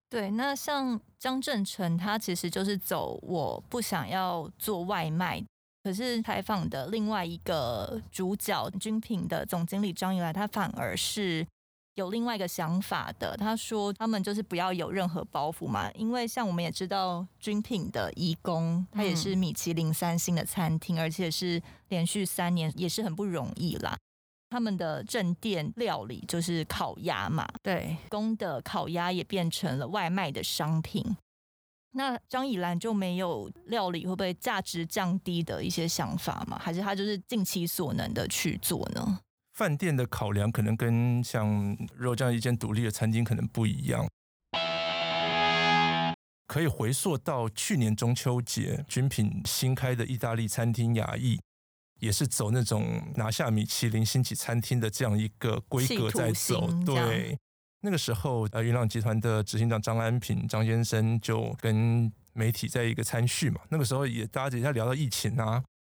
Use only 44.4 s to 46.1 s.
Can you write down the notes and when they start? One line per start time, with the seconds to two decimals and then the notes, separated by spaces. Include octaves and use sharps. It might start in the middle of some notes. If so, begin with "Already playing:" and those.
44.54 E2 E5
45.24 G#4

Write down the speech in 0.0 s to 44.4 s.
对，那像江正成，他其实就是走我不想要做外卖。可是采访的另外一个主角军品的总经理张以来，他反而是。有另外一个想法的，他说他们就是不要有任何包袱嘛，因为像我们也知道军品的义工他也是米其林三星的餐厅，而且是连续三年，也是很不容易啦。他们的正店料理就是烤鸭嘛，对，宫的烤鸭也变成了外卖的商品。那张以兰就没有料理会不会价值降低的一些想法吗？还是他就是尽其所能的去做呢？饭店的考量可能跟像这样一间独立的餐厅可能不一样，